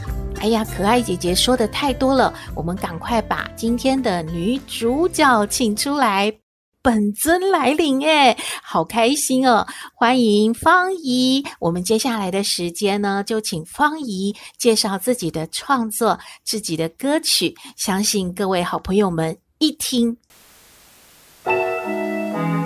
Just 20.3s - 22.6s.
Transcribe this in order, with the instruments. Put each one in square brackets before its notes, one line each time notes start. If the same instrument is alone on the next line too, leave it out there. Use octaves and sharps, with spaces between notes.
[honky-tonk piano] F#4 A5 E7 [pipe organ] A#4 [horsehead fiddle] E5
[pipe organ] G#3 D#4 [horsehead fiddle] E5
[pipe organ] E3 C#4 [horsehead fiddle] G#3